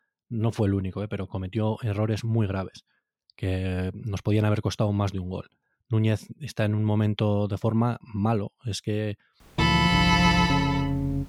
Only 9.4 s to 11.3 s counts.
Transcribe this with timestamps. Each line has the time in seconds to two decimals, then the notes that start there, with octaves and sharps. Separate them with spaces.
9.58 D2 A#2 E3 F3 A4 B5
9.90 G1 C2 D3
10.49 F1 C#3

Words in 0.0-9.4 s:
no fue el único, ¿eh? pero cometió errores muy graves que nos podían haber costado más de un gol. Núñez está en un momento de forma malo, es que